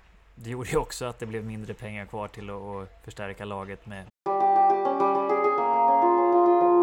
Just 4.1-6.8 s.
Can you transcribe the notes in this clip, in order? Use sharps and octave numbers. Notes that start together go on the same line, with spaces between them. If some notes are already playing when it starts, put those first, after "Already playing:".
G3
G4
G4
G4
C#4
G3
G3
G#4
G#4
A#3
A#3
C#4
F4
C#4
F4
F4
F3